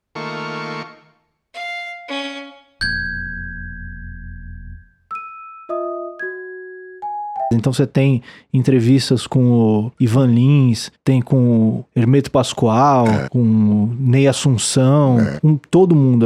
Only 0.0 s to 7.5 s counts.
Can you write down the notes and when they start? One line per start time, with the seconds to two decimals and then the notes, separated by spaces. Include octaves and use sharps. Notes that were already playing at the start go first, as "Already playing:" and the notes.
0.15 D#3 A3 A#3 F4 C#6
1.54 F5
2.08 C#4
2.81 E1 F2 A#2 G6 G#6
5.11 E6 D#7
5.69 F4 D#5 E5 D#6
6.19 F#4 G#6
7.02 G#5
7.36 E5 G5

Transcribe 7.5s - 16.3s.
Então você tem entrevistas com o Ivan Lins, tem com o Hermeto Pascoal, é. com o Ney Assunção, é. com todo mundo.